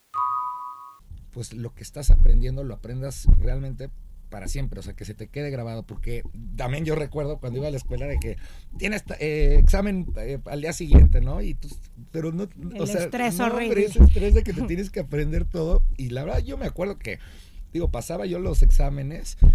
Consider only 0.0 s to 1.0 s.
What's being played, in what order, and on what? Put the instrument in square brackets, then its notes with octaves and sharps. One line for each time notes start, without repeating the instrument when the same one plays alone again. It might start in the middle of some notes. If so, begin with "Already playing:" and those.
[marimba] B5 C#6 D#6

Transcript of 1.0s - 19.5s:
pues, lo que estás aprendiendo lo aprendas realmente para siempre, o sea, que se te quede grabado, porque también yo recuerdo cuando iba a la escuela de que tienes eh, examen eh, al día siguiente, ¿no? Y tú, pero no, o sea, estrés no, horrible. ese estrés de que te tienes que aprender todo, y la verdad yo me acuerdo que digo, pasaba yo los exámenes,